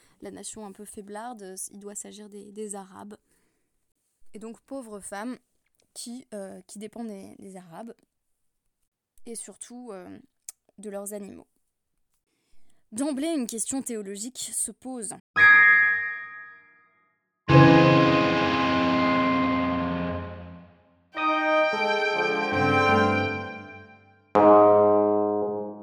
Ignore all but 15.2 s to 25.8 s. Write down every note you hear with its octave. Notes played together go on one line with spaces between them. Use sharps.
D#6 G#6 A#6 C7 D7
F2 C#3 E3 G#3 C5 C6
D#4 D#5 G5 D#6
G#3 A4
D3 F3
G2 C#3 C4 G5
G2 A3 F6
G#2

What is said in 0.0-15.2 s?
la, nation un peu faiblarde, il doit s'agir des, des, Arabes. Et donc, pauvres femmes qui, qui dépendent des, des Arabes et surtout euh, de leurs animaux. D'emblée, une question théologique se pose.